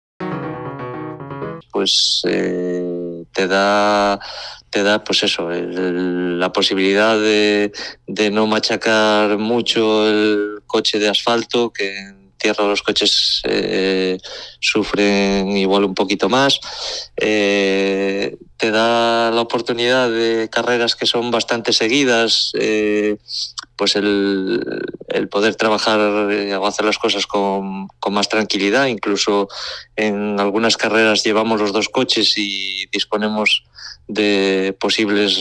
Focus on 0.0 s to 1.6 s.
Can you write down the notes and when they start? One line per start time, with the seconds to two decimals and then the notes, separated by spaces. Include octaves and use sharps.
0.20 D#3 F#3
0.31 C#3 E3
0.42 B2 D#3
0.54 B2 D#3
0.65 C#3
0.79 B2
0.94 B2 D#3
1.20 C#3
1.30 C#3
1.42 E3 G#3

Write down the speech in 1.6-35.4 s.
pues eh, te da te da pues eso la posibilidad de, de, no machacar mucho el coche de asfalto que tierra los coches eh, sufren igual un poquito más eh, te da la oportunidad de carreras que son bastante seguidas pues el, poder trabajar eh, o hacer las cosas con, más tranquilidad. Incluso en algunas carreras llevamos los dos coches y disponemos de posibles